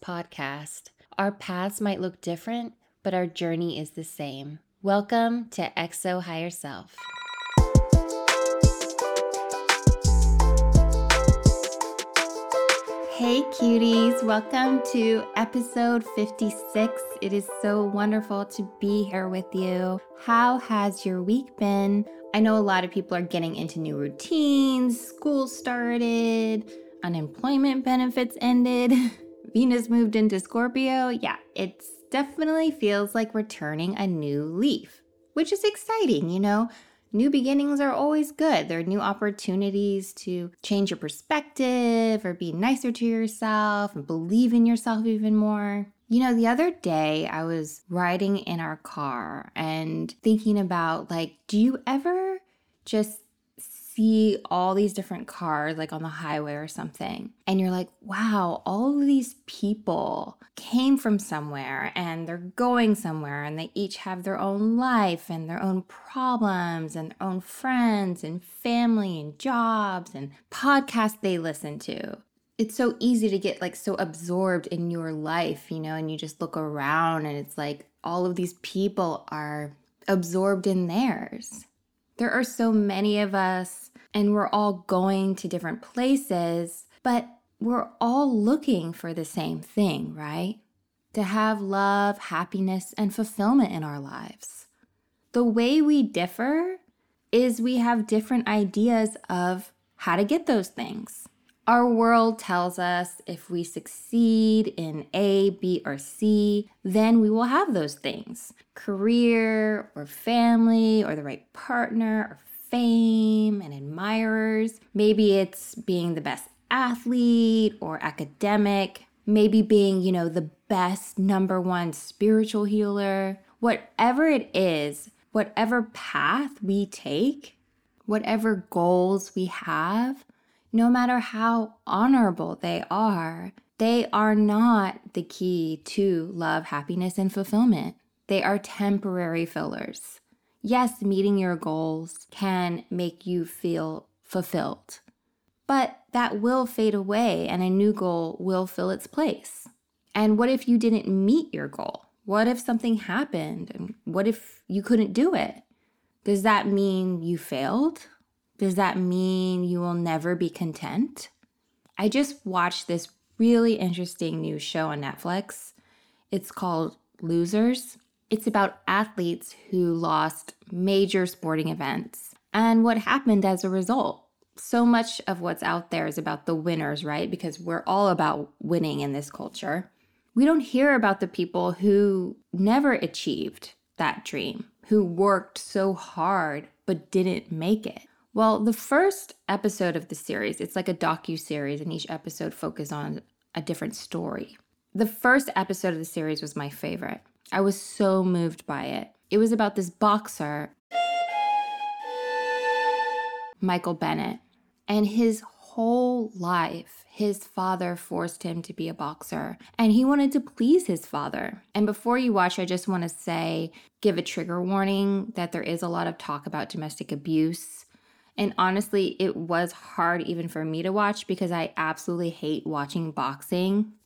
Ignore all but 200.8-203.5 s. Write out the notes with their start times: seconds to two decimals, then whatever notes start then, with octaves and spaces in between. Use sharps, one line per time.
200.93 F5
201.32 G#5
202.06 B4 A5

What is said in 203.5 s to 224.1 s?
Michael Bennett, and his whole life, his father forced him to be a boxer, and he wanted to please his father. And before you watch, I just want to say give a trigger warning that there is a lot of talk about domestic abuse and honestly, it was hard even for me to watch because I absolutely hate watching boxing.